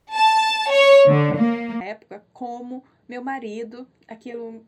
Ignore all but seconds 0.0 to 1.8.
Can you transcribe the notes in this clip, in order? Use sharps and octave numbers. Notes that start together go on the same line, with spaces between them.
A5
C#5
D3
A#3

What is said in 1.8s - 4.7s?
época como meu marido. Aquilo